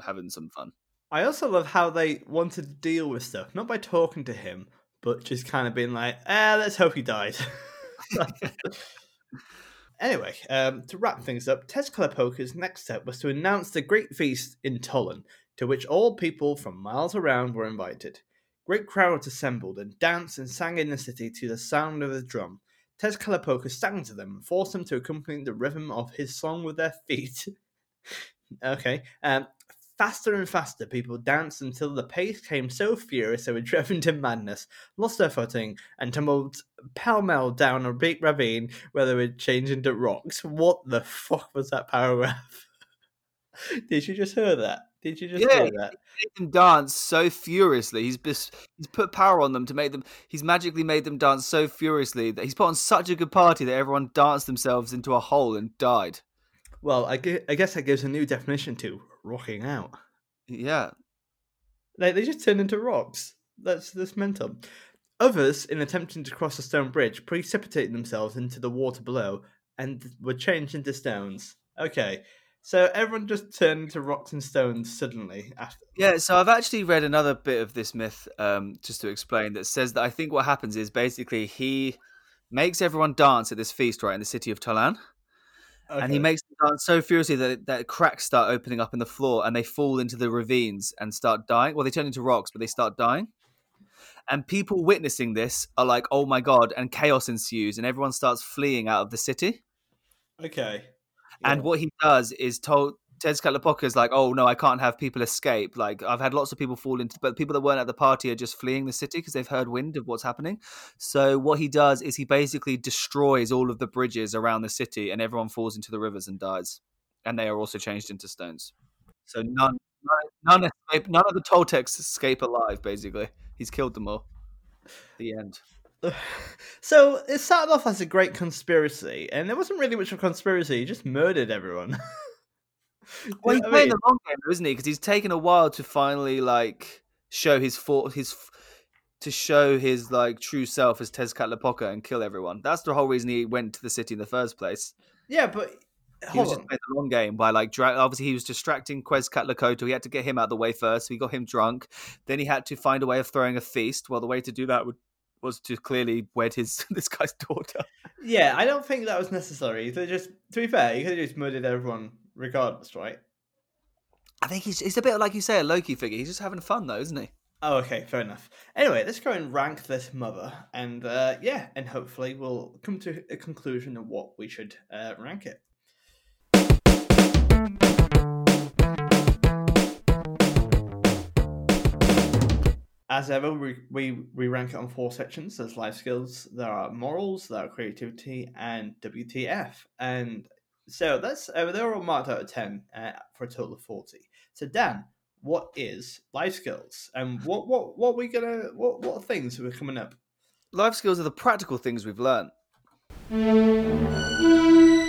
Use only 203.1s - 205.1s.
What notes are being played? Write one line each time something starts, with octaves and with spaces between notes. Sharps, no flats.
A3
D#2
F#6
E4
B6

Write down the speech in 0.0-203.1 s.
having some fun. I also love how they wanted to deal with stuff, not by talking to him, but just kind of being like, "Ah, let's hope he dies." anyway, um, to wrap things up, Tezcatlipoca's next step was to announce the great feast in Tullen, to which all people from miles around were invited. Great crowds assembled and danced and sang in the city to the sound of the drum. Tezcatlipoca sang to them and forced them to accompany the rhythm of his song with their feet. okay. Um, Faster and faster, people danced until the pace came so furious they were driven to madness, lost their footing, and tumbled pell mell down a big ravine where they would change into rocks. What the fuck was that paragraph? Did you just hear that? Did you just Yeah, hear that? made them dance so furiously. He's bis- he's put power on them to make them. He's magically made them dance so furiously that he's put on such a good party that everyone danced themselves into a hole and died. Well, I, gue- I guess that gives a new definition to rocking out. Yeah, Like they just turn into rocks. That's that's mental. Others, in attempting to cross a stone bridge, precipitated themselves into the water below and were changed into stones. Okay, so everyone just turned into rocks and stones suddenly. After yeah. So I've actually read another bit of this myth, um, just to explain, that says that I think what happens is basically he makes everyone dance at this feast right in the city of Tollan. And he makes them dance so furiously that, that cracks start opening up in the floor and they fall into the ravines and start dying. Well, they turn into rocks, but they start dying. And people witnessing this are like, "Oh my god!" And chaos ensues, and everyone starts fleeing out of the city. okay. And what he does is told Tezcatlipoca is like, "Oh no, I can't have people escape. Like I've had lots of people fall into, but people that weren't at the party are just fleeing the city because they've heard wind of what's happening. So what he does is he basically destroys all of the bridges around the city, and everyone falls into the rivers and dies, and they are also changed into stones. So none, none escape. None of the Toltecs escape alive. Basically, he's killed them all. The end. So it started off as a great conspiracy, and there wasn't really much of a conspiracy. He just murdered everyone. Well, he's know what I playing the long game, though, isn't he? Because he's taken a while to finally like show his for his to show his like true self as Tezcatlipoca and kill everyone. That's the whole reason he went to the city in the first place. Yeah, but He was hold just on. playing the long game by like dra- obviously he was distracting Quetzalcoatl. He had to get him out of the way first. So he got him drunk. Then he had to find a way of throwing a feast. Well, the way to do that would was to clearly wed his this guy's daughter. Yeah, I don't think that was necessary. So just to be fair, you could have just murdered everyone regardless, right? I think he's he's a bit like you say a Loki figure. He's just having fun though, isn't he? Oh, okay, fair enough. Anyway, let's go and rank this mother, and uh, yeah, and hopefully we'll come to a conclusion of what we should uh, rank it. As ever, we, we, we rank it on four sections. There's life skills, there are morals, there are creativity, and WTF. And so that's uh, they're all marked out of ten uh, for a total of forty. So Dan, what is life skills, and what what what we gonna what what things are coming up? Life skills are the practical things we've learned.